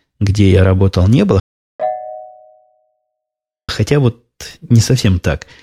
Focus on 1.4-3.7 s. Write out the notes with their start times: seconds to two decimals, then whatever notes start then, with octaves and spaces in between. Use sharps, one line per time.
1.80 D5 D#5 F#5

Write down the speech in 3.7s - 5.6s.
Хотя вот не совсем так.